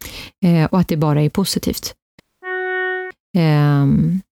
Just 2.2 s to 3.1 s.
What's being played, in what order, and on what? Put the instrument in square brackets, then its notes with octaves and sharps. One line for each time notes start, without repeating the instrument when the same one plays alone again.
[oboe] F#4